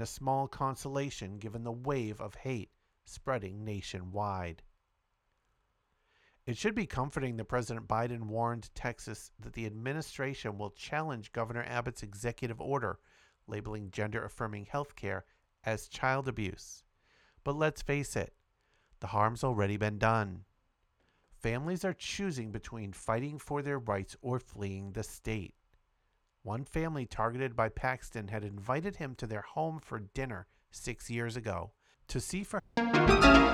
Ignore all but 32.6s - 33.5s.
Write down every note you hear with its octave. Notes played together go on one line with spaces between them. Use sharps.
A#3
D#3 A#3 F4 F#4
G1 A3 G4 D#6
A#1 C#4 E5 A5 D#6 F6
E4 A#4 F5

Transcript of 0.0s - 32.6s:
a small consolation given the wave of hate spreading nationwide. It should be comforting that President Biden warned Texas that the administration will challenge Governor Abbott's executive order labeling gender affirming health care as child abuse. But let's face it, the harm's already been done. Families are choosing between fighting for their rights or fleeing the state. One family targeted by Paxton had invited him to their home for dinner six years ago to see for